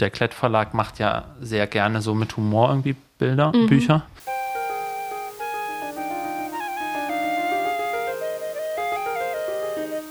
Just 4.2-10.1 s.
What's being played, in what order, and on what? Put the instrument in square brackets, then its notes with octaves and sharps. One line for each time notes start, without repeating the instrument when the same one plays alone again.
[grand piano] C5 [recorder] G5
[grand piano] A#4
G#4
G#4
[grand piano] A#4 [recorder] G#5
[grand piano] G#4
D#4
D4
[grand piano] D#4 [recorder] G5
[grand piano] F4
D#4
D#4
[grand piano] F4 [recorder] A#5
[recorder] G#5
G5
[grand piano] D#4 [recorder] G#5
[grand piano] D4
[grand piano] D#4 [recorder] F5
[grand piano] D#4
F4
G4
G#4
G#4
A#4
C5
[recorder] D#5
D#5
D5
D#5
[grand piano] G#4 [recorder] F5
[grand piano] G#4 [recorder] G5
[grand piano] A#4
[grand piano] C5 [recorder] F5
[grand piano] A#4 [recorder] D#5
[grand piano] G4
G#4
D#4
[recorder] D#5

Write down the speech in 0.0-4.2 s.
Der Klett Verlag macht ja sehr gerne so mit Humor irgendwie Bilder, mhm. Bücher.